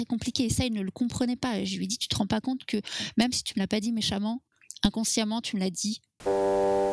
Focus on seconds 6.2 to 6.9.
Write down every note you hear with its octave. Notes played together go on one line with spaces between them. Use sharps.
G2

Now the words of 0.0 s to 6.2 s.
compliqué. Et ça, il ne le comprenait pas. Je lui ai dit, tu te rends pas compte que même si tu me l'as pas dit méchamment, inconsciemment, tu me l'as dit.